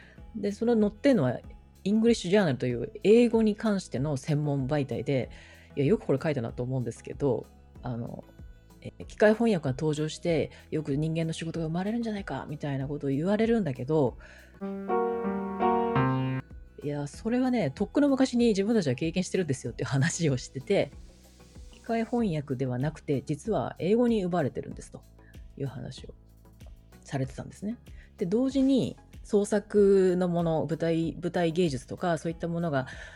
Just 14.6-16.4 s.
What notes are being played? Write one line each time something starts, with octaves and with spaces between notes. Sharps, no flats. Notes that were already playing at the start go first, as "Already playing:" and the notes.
Already playing: G3
A#3 F#4 A#4
G3
A#3 F#4 A#4
C3